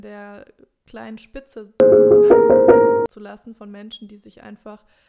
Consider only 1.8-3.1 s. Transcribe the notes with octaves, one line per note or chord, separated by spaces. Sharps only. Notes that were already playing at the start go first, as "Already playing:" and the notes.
Already playing: G#4 C5
G#4
G#4
A#4
C5
A#4